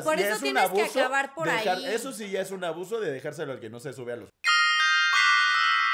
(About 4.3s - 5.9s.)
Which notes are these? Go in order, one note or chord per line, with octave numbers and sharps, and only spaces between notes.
D#6 F6 A#6 C7 D#7
D#6 G6
C#6 D6 F6 F#6 B6 C7
E6